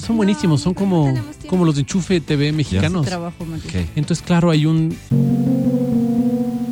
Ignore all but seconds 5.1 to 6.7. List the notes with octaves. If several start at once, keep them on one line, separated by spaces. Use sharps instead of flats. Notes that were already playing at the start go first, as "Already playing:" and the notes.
C#3 F#3 A3 A#3
B3
C4
B3
A#3
B3